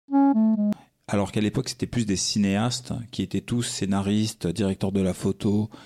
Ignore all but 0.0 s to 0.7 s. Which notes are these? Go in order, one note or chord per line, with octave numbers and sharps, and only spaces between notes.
C#4
A3
G#3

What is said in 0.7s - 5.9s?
alors qu'à l'époque c'était plus des cinéastes qui étaient tous scénaristes, directeurs de la photo,